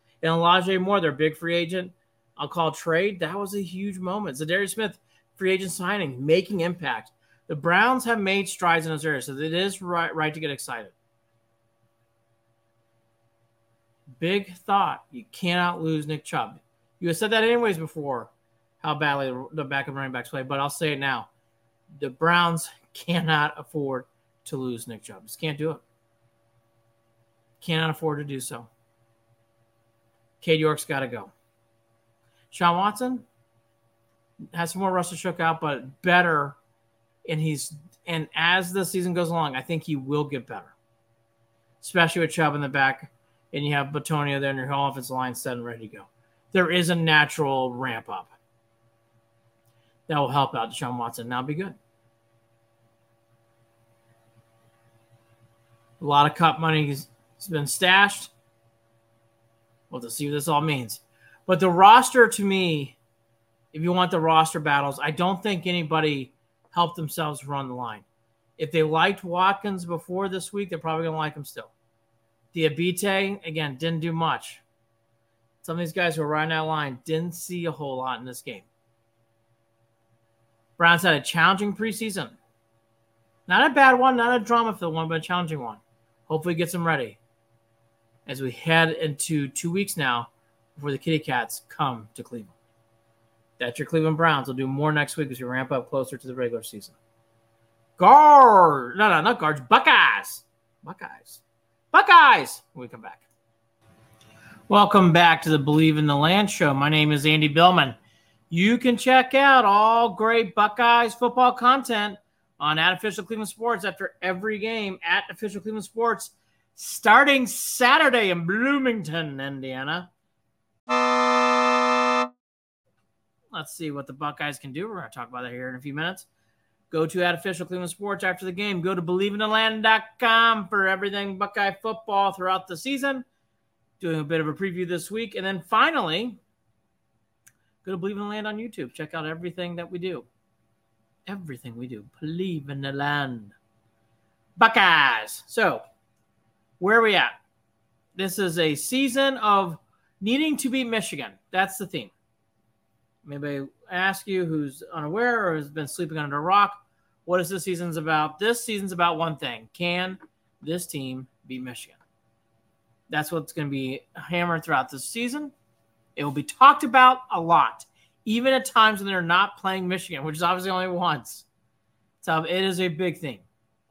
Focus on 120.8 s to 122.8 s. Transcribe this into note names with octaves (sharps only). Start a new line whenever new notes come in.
B3 D#5 A5 C6 D6 E6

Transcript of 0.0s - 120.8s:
And Elijah Moore, their big free agent, I'll call trade. That was a huge moment. Za'Darius Smith free agent signing, making impact. The Browns have made strides in this area, so it is right, right to get excited. Big thought. You cannot lose Nick Chubb. You have said that anyways before how badly the backup running backs play, but I'll say it now. The Browns cannot afford to lose Nick Chubb. Just can't do it. Cannot afford to do so. Cade York's got to go. Sean Watson, has some more to shook out, but better. And he's and as the season goes along, I think he will get better. especially with Chubb in the back, and you have Bitonio there, and your whole offensive line set and ready to go. There is a natural ramp up that will help out Deshaun Watson. Now be good. A lot of cup money has been stashed. We'll just see what this all means. But the roster to me, if you want the roster battles, I don't think anybody helped themselves run the line. If they liked Watkins before this week, they're probably going to like him still. Diabate, again, didn't do much. Some of these guys who are riding that line didn't see a whole lot in this game. Browns had a challenging preseason. Not a bad one, not a drama filled one, but a challenging one. Hopefully, gets them ready as we head into two weeks now before the Kitty Cats come to Cleveland. That's your Cleveland Browns. We'll do more next week as we ramp up closer to the regular season. Guard, no, no, not guards, Buckeyes, Buckeyes, Buckeyes. When we come back. Welcome back to the Believe in the Land show. My name is Andy Billman. You can check out all great Buckeyes football content on at official Cleveland Sports after every game at official Cleveland Sports starting Saturday in Bloomington, Indiana.